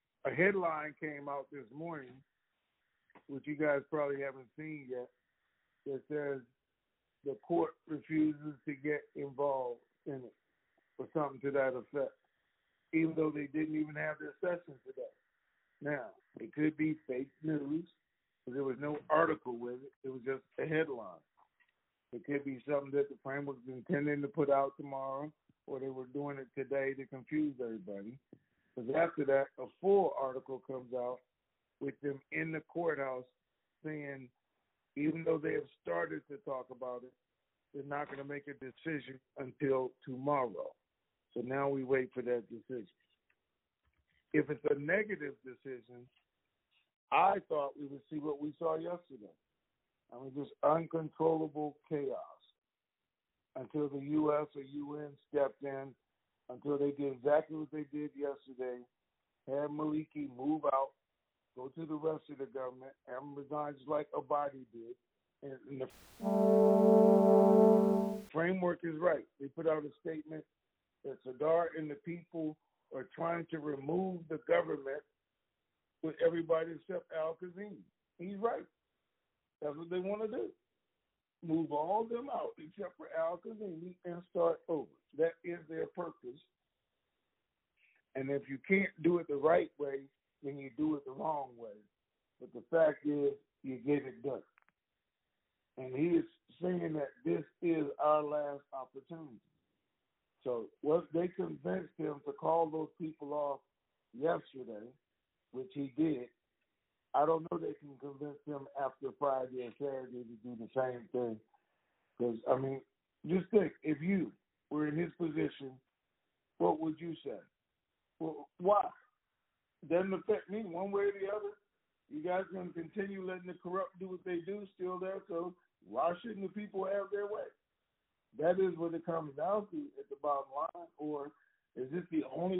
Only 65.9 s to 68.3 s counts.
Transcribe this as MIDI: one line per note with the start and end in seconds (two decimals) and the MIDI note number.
66.23 68.23 55
66.23 68.23 57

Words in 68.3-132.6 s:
framework is right. They put out a statement that Sadr and the people are trying to remove the government with everybody except Al Kazim. He's right. That's what they want to do. Move all them out except for Al Kazim and start over. That is their purpose. And if you can't do it the right way, then you do it the wrong way. But the fact is, you get it done. And he is saying that this is our last opportunity. So what they convinced him to call those people off yesterday, which he did. I don't know they can convince him after Friday and Saturday to do the same thing. Because I mean, just think if you were in his position, what would you say? Well, why? Doesn't affect me one way or the other. You guys going to continue letting the corrupt do what they do, still there. So why shouldn't the people have their way? That is what it comes down to at the bottom line. Or is this the only